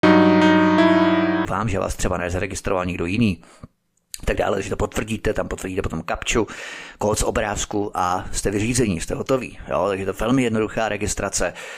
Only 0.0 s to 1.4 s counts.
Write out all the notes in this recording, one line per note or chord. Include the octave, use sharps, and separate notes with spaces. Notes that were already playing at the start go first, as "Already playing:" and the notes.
G2 F#3 D#4
D#4
E4